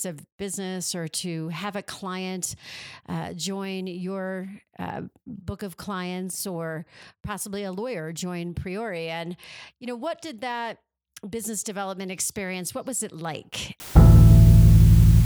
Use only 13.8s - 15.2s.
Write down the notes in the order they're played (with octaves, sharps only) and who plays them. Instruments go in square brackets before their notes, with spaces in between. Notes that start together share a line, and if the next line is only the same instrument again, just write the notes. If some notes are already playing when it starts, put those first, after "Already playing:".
[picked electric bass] G1 D2 A2 E3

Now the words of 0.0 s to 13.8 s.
of business or to have a client uh, join your uh, book of clients or possibly a lawyer join Priori. And, you know, what did that business development experience, what was it like?